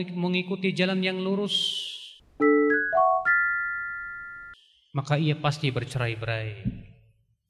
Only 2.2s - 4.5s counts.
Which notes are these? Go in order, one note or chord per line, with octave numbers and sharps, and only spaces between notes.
D4 A4 E6 B6
F#6 G#6
E5 F#5 C#6
F6 A6 B6